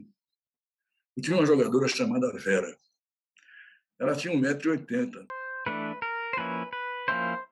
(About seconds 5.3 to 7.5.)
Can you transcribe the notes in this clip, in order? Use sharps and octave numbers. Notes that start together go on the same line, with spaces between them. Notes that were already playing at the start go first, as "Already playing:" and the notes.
Already playing: C5
E3 A3 D4 B4
A#4
C5
F3 A#3 C#4 E4 B4
B4
F3 A#3 C#4 E4 C5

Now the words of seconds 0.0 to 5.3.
Né? Eu tinha uma jogadora chamada Vera. Ela tinha 1,80m.